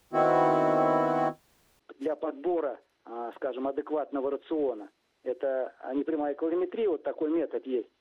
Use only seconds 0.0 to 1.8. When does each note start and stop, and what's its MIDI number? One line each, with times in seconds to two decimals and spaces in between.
0.13 1.28 51
0.13 1.28 59
0.13 1.28 60
0.13 1.28 64
0.13 1.28 66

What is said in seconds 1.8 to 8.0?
для подбора, а, скажем, адекватного рациона. Это непрямая калориметрия, вот такой метод есть.